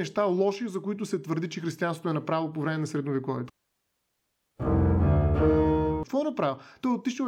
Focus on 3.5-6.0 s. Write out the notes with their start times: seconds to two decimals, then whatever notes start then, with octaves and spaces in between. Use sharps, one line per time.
4.59 F1 C2
4.98 D2
5.34 D#3